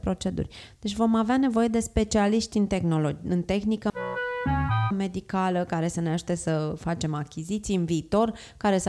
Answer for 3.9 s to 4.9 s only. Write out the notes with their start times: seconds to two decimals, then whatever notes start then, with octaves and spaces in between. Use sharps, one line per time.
3.96 B2 F#3 B4
4.15 B4
4.46 D#2 D3 C4 C#4
4.69 A2 G5 B5 D#6